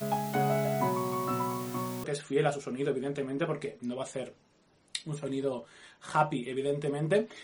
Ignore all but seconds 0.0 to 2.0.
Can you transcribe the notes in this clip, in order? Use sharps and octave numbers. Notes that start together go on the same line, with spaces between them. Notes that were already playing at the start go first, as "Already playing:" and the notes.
Already playing: C#3 G#3 E5
G#5
C#3 G#3 F#5
E5
E5
B2 F#3 B5
C#6
C#6
B2 F#3 E6
B5
C#6
B2 F#3 C#6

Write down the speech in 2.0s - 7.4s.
que es fiel a su sonido, evidentemente, porque no va a hacer un sonido happy, evidentemente.